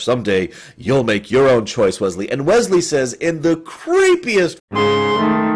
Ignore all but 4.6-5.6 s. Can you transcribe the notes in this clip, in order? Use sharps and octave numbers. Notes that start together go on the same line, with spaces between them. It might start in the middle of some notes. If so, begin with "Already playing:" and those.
G#2 C#3 C6
D#3 A3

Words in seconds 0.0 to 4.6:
Someday you'll make your own choice, Wesley. And Wesley says in the creepiest